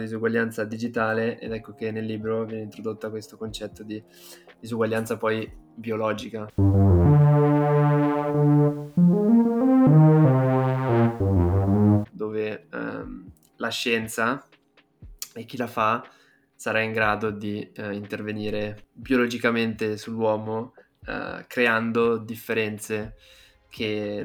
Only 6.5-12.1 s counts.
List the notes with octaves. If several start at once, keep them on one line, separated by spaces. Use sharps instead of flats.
G2
G2
F2
D3
D3
F3
G#3
A#3
A#3
C4
D3
D#3
C3
A#2
G2
F2
G2
G2
G#2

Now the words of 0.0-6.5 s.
disuguaglianza digitale ed ecco che nel libro viene introdotto questo concetto di disuguaglianza poi biologica,